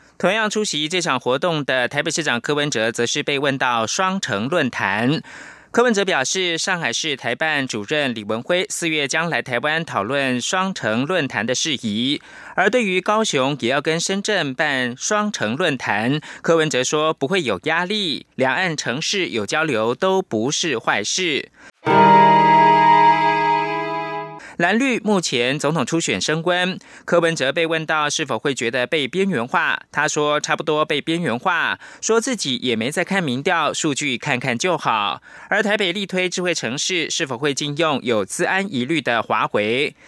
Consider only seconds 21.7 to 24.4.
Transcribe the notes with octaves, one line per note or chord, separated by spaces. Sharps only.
D#3 G3 E4 G#4 A#5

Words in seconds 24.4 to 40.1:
蓝绿目前总统初选升温，柯文哲被问到是否会觉得被边缘化，他说差不多被边缘化，说自己也没在看民调数据，看看就好。而台北力推智慧城市，是否会禁用有资安疑虑的华回？